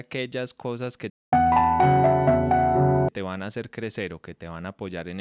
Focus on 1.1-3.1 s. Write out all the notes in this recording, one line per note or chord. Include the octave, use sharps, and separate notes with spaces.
E2 F#5
B5
A5
C#3 F#3 F#5
E5
E2 E5
F#5
C#3 F#3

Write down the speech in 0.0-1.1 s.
aquellas cosas que